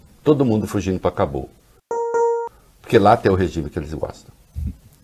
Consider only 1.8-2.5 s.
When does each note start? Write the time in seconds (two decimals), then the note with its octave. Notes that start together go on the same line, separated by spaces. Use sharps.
1.91 A#4
2.14 A#4